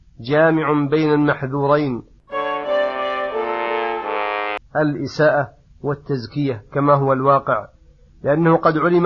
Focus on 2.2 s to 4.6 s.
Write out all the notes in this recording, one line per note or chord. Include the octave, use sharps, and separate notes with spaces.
D3 C#5
C3 D5
D5
A#2 A4
A4
G#2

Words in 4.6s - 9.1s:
الإساءة والتزكية كما هو الواقع. لأنه قد علم